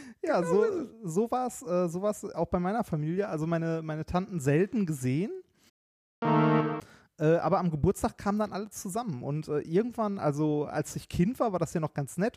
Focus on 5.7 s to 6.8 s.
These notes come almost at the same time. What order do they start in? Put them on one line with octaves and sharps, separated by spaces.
A#3 D#3 A3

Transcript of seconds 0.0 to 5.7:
ja, so, so war es äh, so war's auch bei meiner Familie. Also meine, meine Tanten selten gesehen.